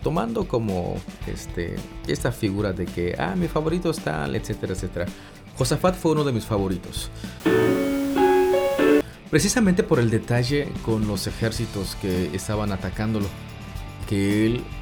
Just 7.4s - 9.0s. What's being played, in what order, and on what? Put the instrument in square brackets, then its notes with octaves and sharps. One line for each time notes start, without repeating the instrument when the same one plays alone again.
[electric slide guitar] F#2 A#2 D#4 F#4 A4
C#4
F#4 G#5
C#5
D4 F#4 G#4 A4 C5